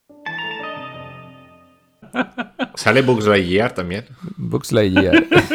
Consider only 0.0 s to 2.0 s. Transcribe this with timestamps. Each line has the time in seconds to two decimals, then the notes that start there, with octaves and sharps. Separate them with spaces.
0.09 D4
0.26 E3 A5
0.38 A#5
0.43 A3
0.51 A5
0.60 D4 D#5
0.76 C3 D#5
0.94 F2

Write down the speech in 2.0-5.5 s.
Sale Bugs Lightyear también. Bugs Lightyear.